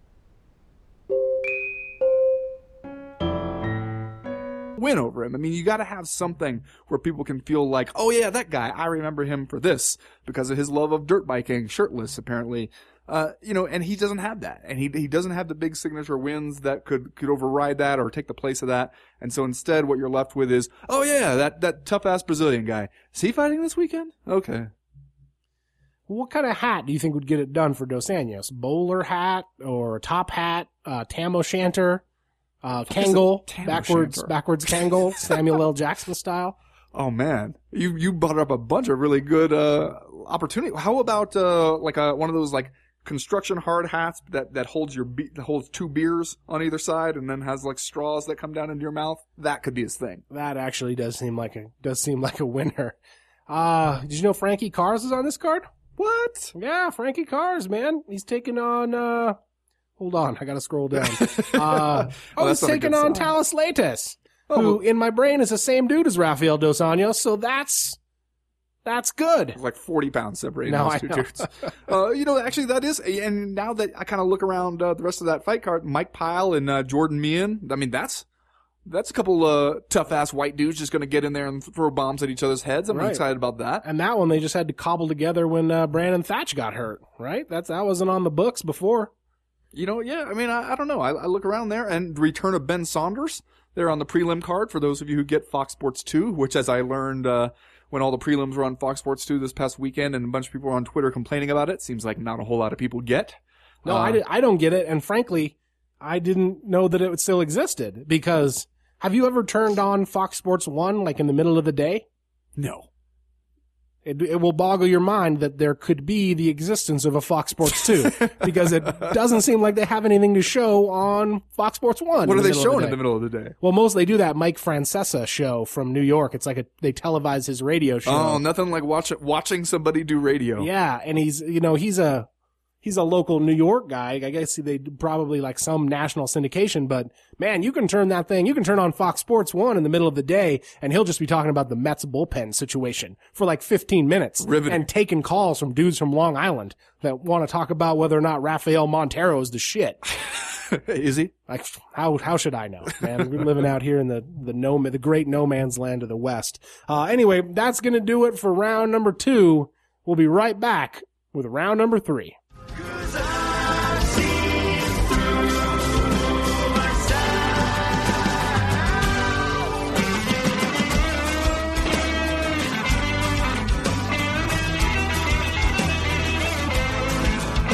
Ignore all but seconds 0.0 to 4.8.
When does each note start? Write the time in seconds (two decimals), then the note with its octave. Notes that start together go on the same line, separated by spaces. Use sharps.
1.10 G4 C5
1.44 D7 D#7
2.01 C5
2.84 C#4
3.20 F1 E4 D5 G7
3.62 A2 A#6
4.24 B3 C#5